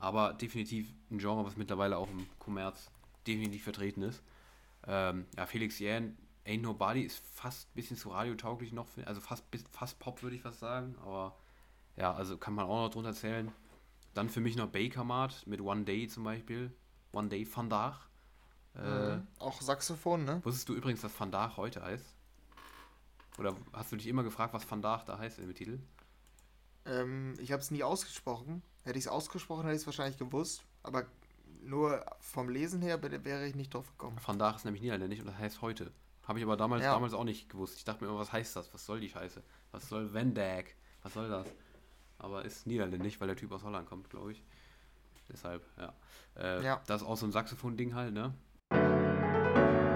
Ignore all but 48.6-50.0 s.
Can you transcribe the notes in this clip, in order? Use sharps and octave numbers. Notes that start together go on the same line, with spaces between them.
F#1 F#2 D3 A3 B4
G#4
A4
B4
F#1 E2 D3 F#3 A3 C#5